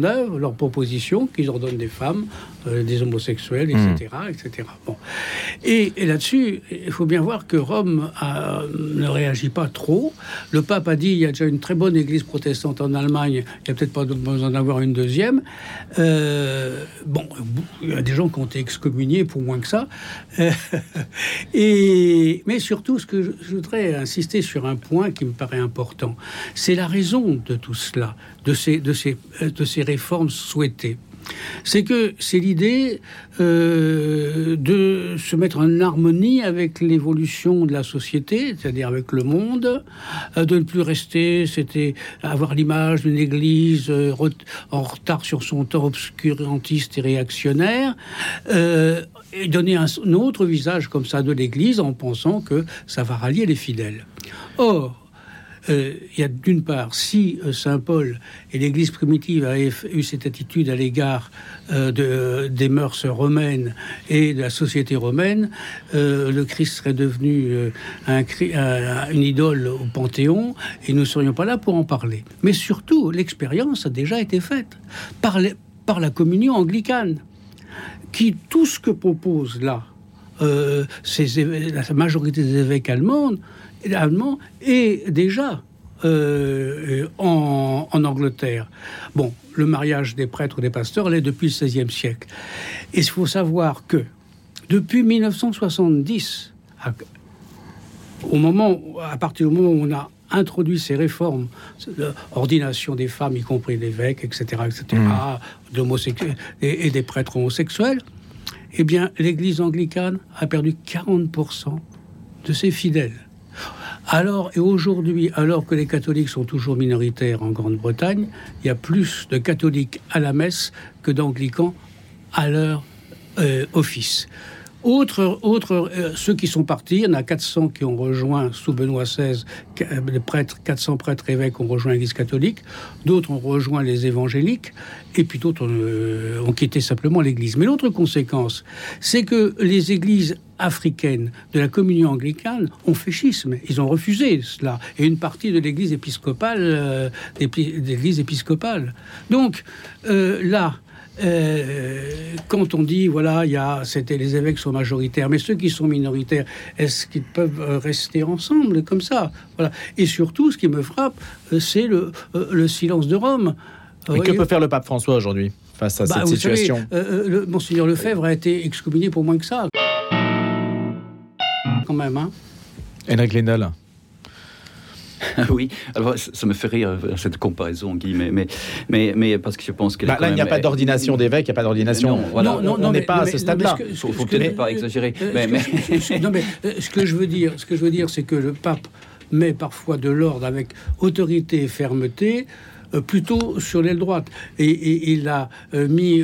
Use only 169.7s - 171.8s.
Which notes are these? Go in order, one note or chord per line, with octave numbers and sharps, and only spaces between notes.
A4 C#5 D#5
A#2 F3 F#3 D#4 E4 A4
F5 F#5
A#2 C#3